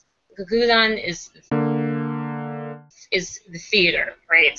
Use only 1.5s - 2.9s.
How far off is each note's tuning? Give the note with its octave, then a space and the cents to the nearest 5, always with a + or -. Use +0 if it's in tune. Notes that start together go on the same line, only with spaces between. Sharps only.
D3 +0 A#3 -10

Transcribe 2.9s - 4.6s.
is the theater, right?